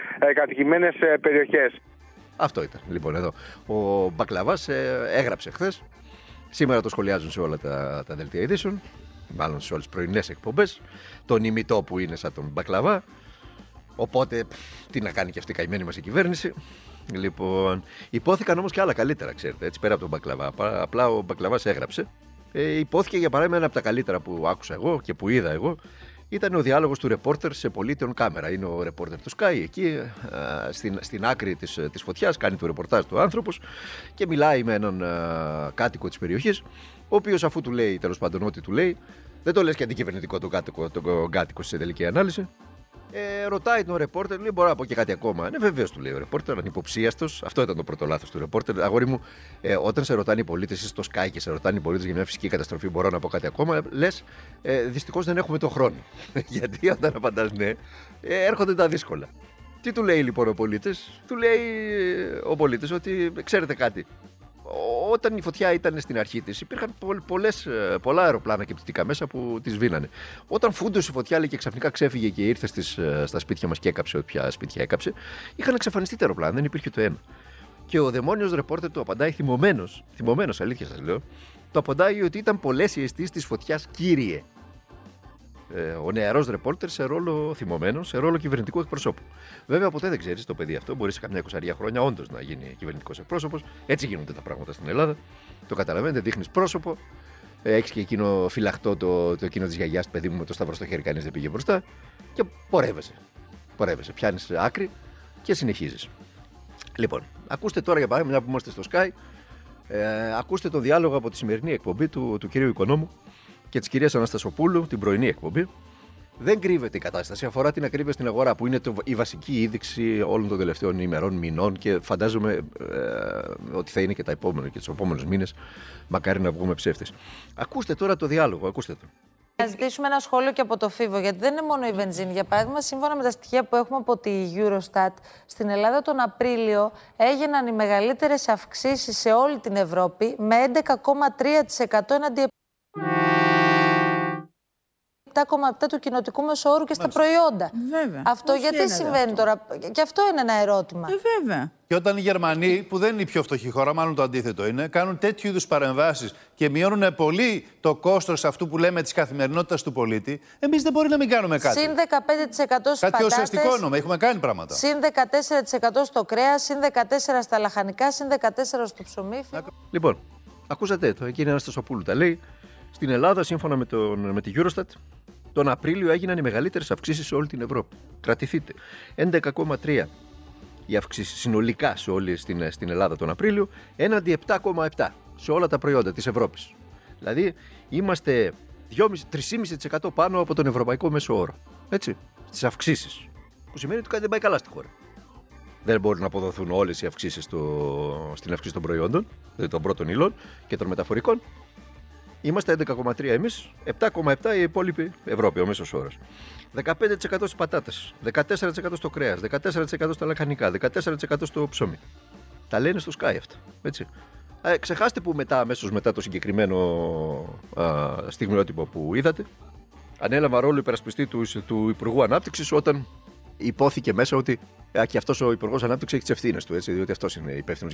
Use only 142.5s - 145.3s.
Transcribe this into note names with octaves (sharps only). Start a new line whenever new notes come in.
D#3 F3 E4 F#4 G4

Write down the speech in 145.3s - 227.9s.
7,7% του κοινοτικού μεσοόρου και στα προϊόντα. Βέβαια. Αυτό Πώς γιατί γίνεται συμβαίνει αυτό; τώρα, και αυτό είναι ένα ερώτημα. Ε, βέβαια. Και όταν οι Γερμανοί, που δεν είναι η πιο φτωχή χώρα, μάλλον το αντίθετο είναι, κάνουν τέτοιου είδους παρεμβάσεις και μειώνουν πολύ το κόστος αυτού που λέμε της καθημερινότητας του πολίτη, εμείς δεν μπορεί να μην κάνουμε κάτι. Συν 15% στι Κάτι πατάτες, ουσιαστικό εννοούμε. Έχουμε κάνει πράγματα. συν 14% στο κρέας, συν 14% στα λαχανικά, συν 14% στο ψωμί. Λοιπόν, ακούσατε το, εκείνη ένα Στασοπούλου τα λέει. Στην Ελλάδα, σύμφωνα με, τον, με τη Eurostat, τον Απρίλιο έγιναν οι μεγαλύτερες αυξήσεις σε όλη την Ευρώπη. Κρατηθείτε. 11,3 οι αυξήσει συνολικά σε όλη στην, στην Ελλάδα τον Απρίλιο, έναντι 7,7 σε όλα τα προϊόντα της Ευρώπης. Δηλαδή, είμαστε 3,5% πάνω από τον ευρωπαϊκό μέσο όρο. Έτσι, στις αυξήσεις. Που σημαίνει ότι κάτι δεν πάει καλά στη χώρα. Δεν μπορούν να αποδοθούν όλες οι αυξήσεις στην αυξήση των προϊόντων, δηλαδή των πρώτων ύλων και των μεταφορικών. Είμαστε 11,3 εμείς, 7,7 η υπόλοιπη Ευρώπη, ο μέσος όρος. 15% στις πατάτες, 14% στο κρέας, 14% στα λαχανικά, 14% στο ψωμί. Τα λένε στο Sky αυτά. Έτσι. Ε, ξεχάστε που μετά, αμέσως μετά το συγκεκριμένο α, στιγμιότυπο που είδατε, ανέλαβα ρόλο υπερασπιστή του, του Υπουργού Ανάπτυξης όταν υπόθηκε μέσα ότι α, και αυτός ο Υπουργός Ανάπτυξης έχει τις ευθύνες του, έτσι, διότι αυτός είναι υπεύθυνος